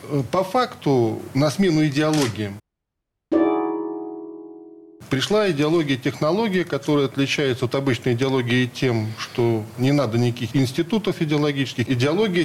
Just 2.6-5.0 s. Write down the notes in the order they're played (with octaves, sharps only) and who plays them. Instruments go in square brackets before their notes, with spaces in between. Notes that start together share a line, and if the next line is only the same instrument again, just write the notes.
[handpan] D#4 E4 F#4 G#4 D5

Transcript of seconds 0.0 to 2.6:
э, по факту на смену идеологии